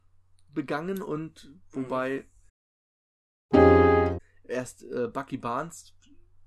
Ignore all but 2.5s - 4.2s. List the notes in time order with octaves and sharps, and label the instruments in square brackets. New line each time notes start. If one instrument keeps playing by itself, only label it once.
[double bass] F2 [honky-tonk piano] C4 C#4 D#4 [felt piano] G4 [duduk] G#4